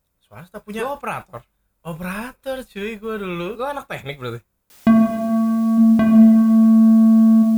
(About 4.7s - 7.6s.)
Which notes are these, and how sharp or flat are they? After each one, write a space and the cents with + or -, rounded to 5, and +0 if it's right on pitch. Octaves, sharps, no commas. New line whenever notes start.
A3 +40
A3 +25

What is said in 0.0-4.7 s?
Swasta punya operator operator cuy gua dulu. lu anak teknik berarti